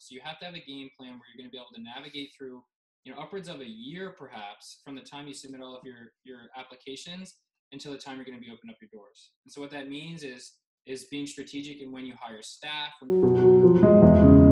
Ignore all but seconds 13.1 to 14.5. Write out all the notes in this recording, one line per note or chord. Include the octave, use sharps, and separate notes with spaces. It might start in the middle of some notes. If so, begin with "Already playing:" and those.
Already playing: F#3
B2
F#3
F3
G#3
E2
C#3